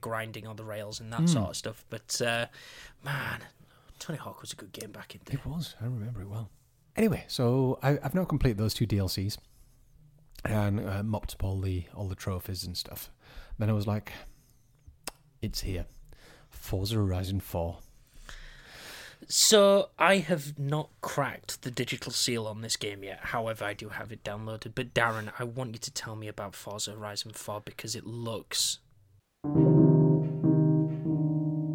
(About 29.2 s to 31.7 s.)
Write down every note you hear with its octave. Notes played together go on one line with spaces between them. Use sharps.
D3
C3 D#3
D3 F3
C3 D#3
C3 D#3
D#3
D3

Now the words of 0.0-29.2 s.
grinding on the rails and that Hmm. sort of stuff. But uh, man, Tony Hawk was a good game back in the day. It was. I remember it well. Anyway, so I, I've now completed those two DLCs and uh, mopped up all the all the trophies and stuff. Then I was like, "It's here, Forza Horizon 4." So I have not cracked the digital seal on this game yet. However, I do have it downloaded. But Darren, I want you to tell me about Forza Horizon 4 because it looks